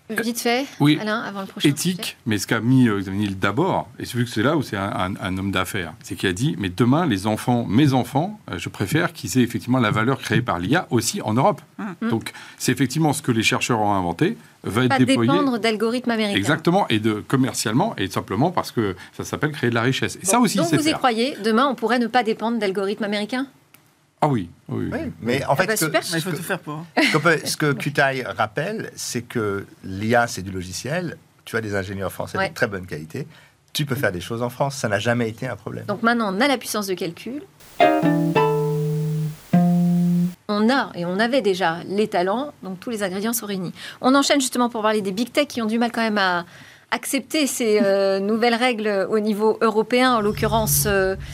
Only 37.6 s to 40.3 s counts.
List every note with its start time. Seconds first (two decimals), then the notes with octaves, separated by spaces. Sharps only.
37.80 D#4 G4 C#5 D#5 F5
38.02 E3 D4
38.35 D#3 A4 A5 B5
39.53 F3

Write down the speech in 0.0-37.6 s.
Vite fait, Oui. Alain, avant le prochain. sujet. éthique, mais ce qu'a mis euh, Xavier Niel d'abord, et c'est vu que c'est là où c'est un, un- un homme d'affaires, c'est qu'il a dit, mais demain, les enfants, mes enfants, euh, je préfère qu'ils aient effectivement la valeur créée par l'IA aussi en Europe. Mm. Donc, c'est effectivement ce que les chercheurs ont inventé, va être Pas déployé. dépendre d'algorithmes américains. Exactement, et de commercialement, et simplement parce que ça s'appelle créer de la richesse. Et ça aussi, Donc vous y croyez Demain, on pourrait ne pas dépendre d'algorithmes américains? Ah oui, oui, oui. Mais en fait, bah, que- Mais il faut que- tout faire pour. Ce que, peut- ce que Qtile rappelle, c'est que l'IA, c'est du logiciel. Tu as des ingénieurs français Ouais. de très bonne qualité. Tu peux faire des choses en France. Ça n'a jamais été un problème. Donc maintenant, on a la puissance de calcul.